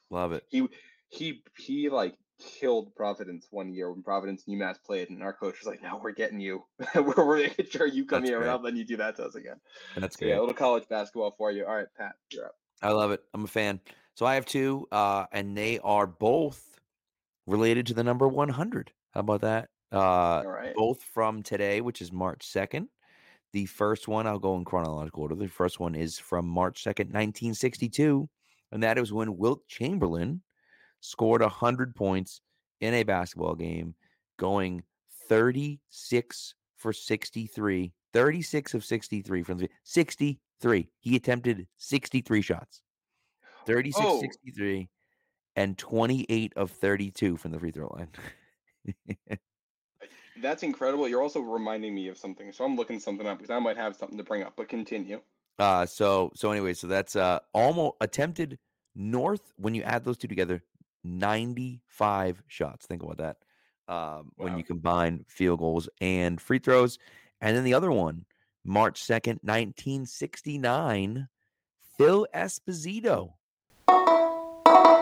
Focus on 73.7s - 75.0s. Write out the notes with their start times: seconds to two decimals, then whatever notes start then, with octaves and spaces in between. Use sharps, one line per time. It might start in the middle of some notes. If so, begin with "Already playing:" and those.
73.88 F#4
74.07 E4
74.66 E4
74.75 F#4
74.85 E4